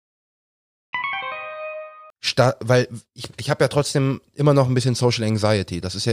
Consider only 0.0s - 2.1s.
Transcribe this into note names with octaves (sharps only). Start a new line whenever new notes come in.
B5
C#6
G5
C5
D#5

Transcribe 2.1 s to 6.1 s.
weil ich, ich habe ja trotzdem immer noch ein bisschen Social Anxiety, das ist ja